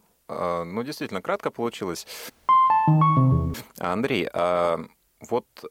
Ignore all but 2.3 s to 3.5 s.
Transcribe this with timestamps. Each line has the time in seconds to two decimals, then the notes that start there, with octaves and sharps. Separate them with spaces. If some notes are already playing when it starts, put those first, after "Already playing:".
2.49 C6
2.70 A5
2.88 D#3
3.01 C#6
3.17 C3
3.32 E2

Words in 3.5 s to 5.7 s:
Андрей, а вот